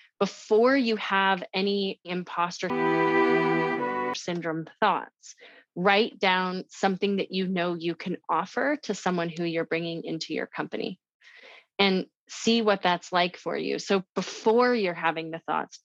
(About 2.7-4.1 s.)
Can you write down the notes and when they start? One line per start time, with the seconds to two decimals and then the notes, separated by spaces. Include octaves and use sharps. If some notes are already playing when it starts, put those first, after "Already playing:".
Already playing: E3 B3 E4 G4
3.80 D3 G3 B3 F#4 B4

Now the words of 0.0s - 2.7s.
before you have any imposter